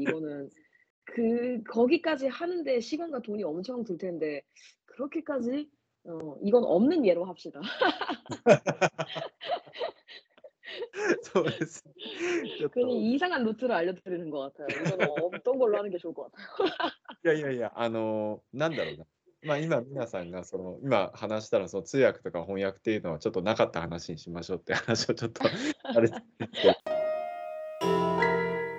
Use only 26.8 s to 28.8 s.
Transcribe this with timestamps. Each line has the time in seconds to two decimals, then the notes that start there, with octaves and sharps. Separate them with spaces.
26.86 D#5 F5
27.81 F2 C3 E4
28.18 A#4 G#6 B6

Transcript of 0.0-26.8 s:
이거는 그 거기까지 하는데 시간과 돈이 엄청 들 텐데 그렇게까지 어, 이건 없는 예로 합시다. そうです。 ちょっ 괜히 と、 이상한 루트를 알려드리는 것 같아요. 이거는 없던 걸로 하는 게 좋을 것 같아요. いやいやいや、あの、なんだろうな。まあ今、皆さんがその、今話したらその通訳とか翻訳っていうのはちょっとなかった話にしましょうって話をちょっとあれ